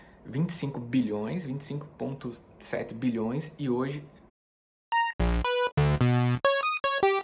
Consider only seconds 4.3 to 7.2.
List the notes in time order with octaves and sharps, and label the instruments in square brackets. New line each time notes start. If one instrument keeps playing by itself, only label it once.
[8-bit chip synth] A#5
A#1
B4
D2
B2
C#5
D#6
C#5
G4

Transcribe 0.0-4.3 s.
25 bilhões, 25,7 bilhões e hoje,